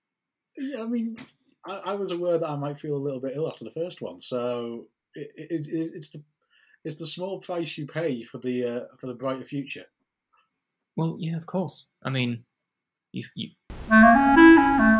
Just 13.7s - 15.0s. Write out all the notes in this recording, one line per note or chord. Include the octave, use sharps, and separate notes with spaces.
A3
A#3
C#4
E4
C#4
A3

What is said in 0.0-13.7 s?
Yeah, I mean, I, I, was aware that I might feel a little bit ill after the first one, so it, it, it, it's the it's the small price you pay for the uh, for the brighter future. Well, yeah, of course. I mean, you, you